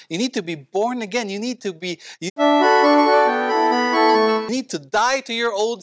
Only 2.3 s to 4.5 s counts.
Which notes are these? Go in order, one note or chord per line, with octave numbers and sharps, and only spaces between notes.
D4 E5
F#4 A4 B5
D4 C#6
C#6
F#4 A4
D5
B3 G5
E4 A4 B5
B3 B5
E4 A4 C#6
B5
A3 C#6
E6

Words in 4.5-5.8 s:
need to die to your old